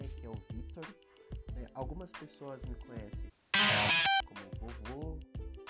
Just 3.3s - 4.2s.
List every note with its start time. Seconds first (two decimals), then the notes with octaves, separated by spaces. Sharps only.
3.55 G3 G#3
3.69 D2 G#2
3.90 E4 G#5
4.06 G5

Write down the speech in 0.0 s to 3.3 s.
Aqui é o Vitor. É, algumas pessoas me conhecem